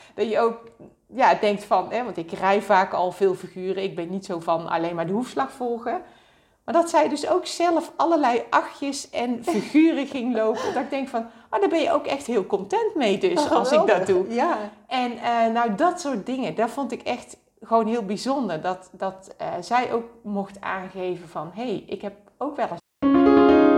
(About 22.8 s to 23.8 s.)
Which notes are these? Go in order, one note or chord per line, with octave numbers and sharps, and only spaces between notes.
C#4
F4
G#4
F4
D#4